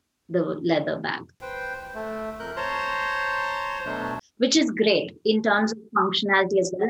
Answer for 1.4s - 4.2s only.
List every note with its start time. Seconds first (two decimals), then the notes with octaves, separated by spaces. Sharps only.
1.42 B4 C5 G5
1.95 A3
2.40 F2 A#4 F#6 G6
2.57 C5 C#5 A5 A#5 C6
3.86 B2 F#3 A3 D4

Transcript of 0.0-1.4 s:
the leather bag,